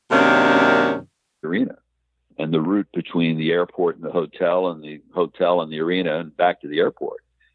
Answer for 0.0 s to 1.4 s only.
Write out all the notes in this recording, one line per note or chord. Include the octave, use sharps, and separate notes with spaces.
F#2 C3 D#3 A#3 C#4 D4